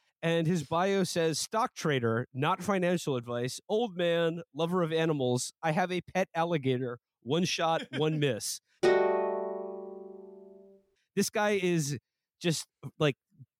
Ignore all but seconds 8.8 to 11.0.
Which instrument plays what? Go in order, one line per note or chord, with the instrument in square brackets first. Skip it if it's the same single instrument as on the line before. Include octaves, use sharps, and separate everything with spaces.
[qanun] G3 A3 F#4 D#5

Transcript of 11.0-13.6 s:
This guy is just like